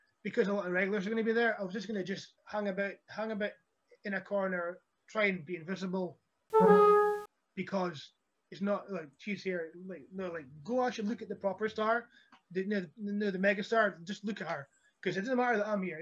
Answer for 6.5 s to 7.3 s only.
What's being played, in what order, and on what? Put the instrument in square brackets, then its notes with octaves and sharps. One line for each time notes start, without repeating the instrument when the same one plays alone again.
[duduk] A4
F#3
G#4